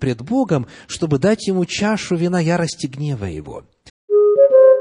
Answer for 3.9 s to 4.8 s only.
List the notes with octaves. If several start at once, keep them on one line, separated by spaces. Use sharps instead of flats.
G#4
C#5
C5